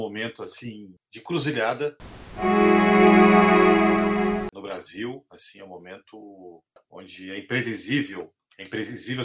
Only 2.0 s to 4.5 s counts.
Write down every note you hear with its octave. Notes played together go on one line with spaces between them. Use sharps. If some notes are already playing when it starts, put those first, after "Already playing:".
F#3 G#3 E4 F#4 G#4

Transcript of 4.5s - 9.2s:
no Brasil, assim é um momento onde é imprevisível é imprevisível